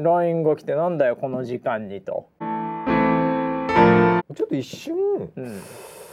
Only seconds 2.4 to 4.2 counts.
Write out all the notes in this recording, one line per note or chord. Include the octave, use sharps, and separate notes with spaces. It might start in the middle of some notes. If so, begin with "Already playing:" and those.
Already playing: E3 A3 D4
E3 A3 C4
A4
A2 F3 A3 D4 A#4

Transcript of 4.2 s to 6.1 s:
ちょっと一瞬、うん。